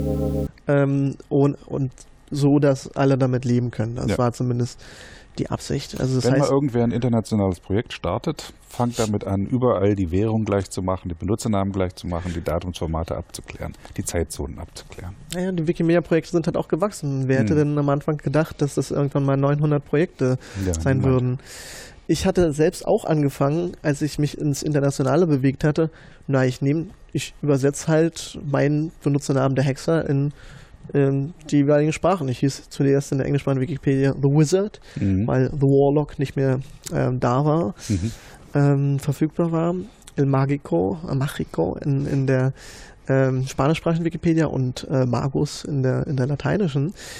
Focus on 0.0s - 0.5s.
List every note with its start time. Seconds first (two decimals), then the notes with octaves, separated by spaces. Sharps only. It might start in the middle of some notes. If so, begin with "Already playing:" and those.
Already playing: D2 D3 G#3 C4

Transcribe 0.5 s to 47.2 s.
Ähm, und, und so, dass alle damit leben können. Das Ja. war zumindest die Absicht. Also das Wenn heißt, mal irgendwer ein internationales Projekt startet, fangt damit an, überall die Währung gleich zu machen, die Benutzernamen gleich zu machen, die Datumsformate abzuklären, die Zeitzonen abzuklären. Naja, die Wikimedia-Projekte sind halt auch gewachsen. Wer hätte Hm. denn am Anfang gedacht, dass das irgendwann mal 900 Projekte Ja, sein niemand. würden? Ich hatte selbst auch angefangen, als ich mich ins Internationale bewegt hatte. Na, ich nehme, ich übersetze halt meinen Benutzernamen der Hexer in ähm, die jeweiligen Sprachen. Ich hieß zuerst in der englischsprachigen Wikipedia The Wizard, Mhm. weil The Warlock nicht mehr ähm, da war, Mhm. ähm, verfügbar war. El Magico, Magico in, in der ähm, spanischsprachigen Wikipedia und äh, Magus in der, in der lateinischen.